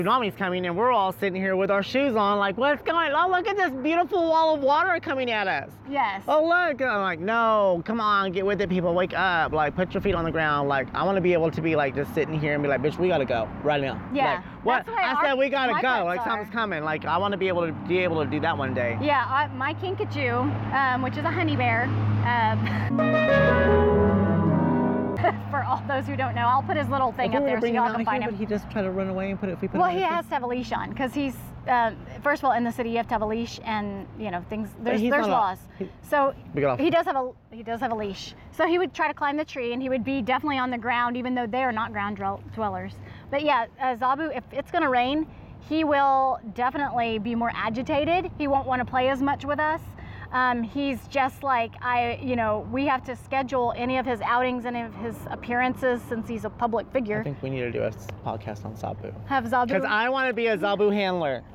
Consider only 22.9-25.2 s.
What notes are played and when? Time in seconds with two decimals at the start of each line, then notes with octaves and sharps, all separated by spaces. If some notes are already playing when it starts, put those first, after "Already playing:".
Already playing: B2 A#3 C#4
22.99 D#5
23.13 D#5
23.28 E2 D#3 G3 A#3 C#5
23.47 B4
23.68 G#4
23.88 G2 E3 G#3
24.00 G#4
24.08 G4
24.27 E4
24.47 C#3 G3 B3 D#4